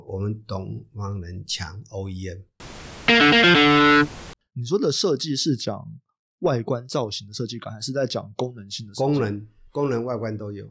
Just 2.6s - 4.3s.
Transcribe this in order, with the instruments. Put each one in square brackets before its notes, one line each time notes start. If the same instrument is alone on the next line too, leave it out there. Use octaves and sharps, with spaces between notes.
[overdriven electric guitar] A#3
D3
A#3
F3
D3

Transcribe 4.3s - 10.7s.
你说的设计是讲外观造型的设计感，还是在讲功能性的设计？功能、功能、外观都有。